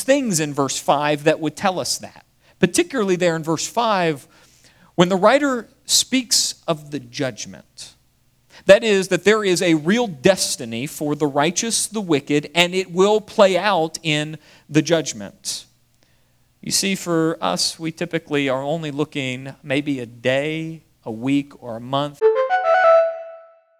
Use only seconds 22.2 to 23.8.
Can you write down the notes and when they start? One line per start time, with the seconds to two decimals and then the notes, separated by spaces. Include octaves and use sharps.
22.21 A4
22.35 C5
22.50 F#5
22.64 E5
22.74 F#5
22.84 E5